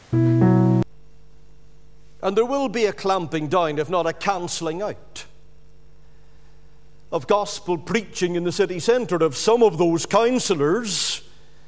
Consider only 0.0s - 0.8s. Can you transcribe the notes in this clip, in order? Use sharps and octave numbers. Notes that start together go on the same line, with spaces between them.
B2 E4
F#3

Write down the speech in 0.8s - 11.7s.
And there will be a clamping down, if not a cancelling out, of gospel preaching in the city centre if some of those councillors